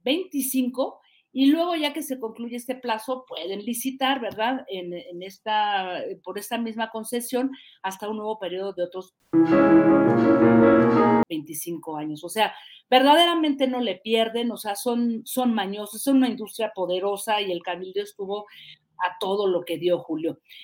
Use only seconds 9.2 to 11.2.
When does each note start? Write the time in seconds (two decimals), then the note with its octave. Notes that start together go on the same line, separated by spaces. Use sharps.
9.33 E3
9.52 G#3 C#4 E4
9.69 E3
9.87 G#3 C#4 E4
10.05 A#2
10.23 A#3 C#4 E4
10.42 A#2
10.60 A#3 C#4 E4
10.78 B2
10.96 A#3 D#4 G#4